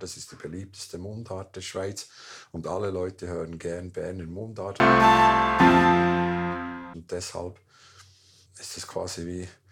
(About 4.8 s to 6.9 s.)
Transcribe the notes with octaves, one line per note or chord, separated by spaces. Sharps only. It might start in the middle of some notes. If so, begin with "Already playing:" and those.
Already playing: C2 C3 A3 C4 F4
A5
F2 F3 C4 F4 A5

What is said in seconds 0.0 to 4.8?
Das ist die beliebteste Mundart der Schweiz. Und alle Leute hören gern Berner Mundart.